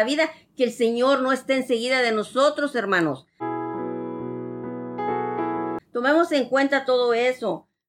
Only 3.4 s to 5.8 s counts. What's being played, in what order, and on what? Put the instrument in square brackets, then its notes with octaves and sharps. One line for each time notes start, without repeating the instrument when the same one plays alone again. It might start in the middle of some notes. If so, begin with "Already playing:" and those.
Already playing: [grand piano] B2 E4 G#4
F#3 B3
B2
F#3 B3
G#4
B2 F#4 A4
E4 G#4
F#3 B3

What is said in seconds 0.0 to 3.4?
vida que el Señor no esté enseguida de nosotros, hermanos.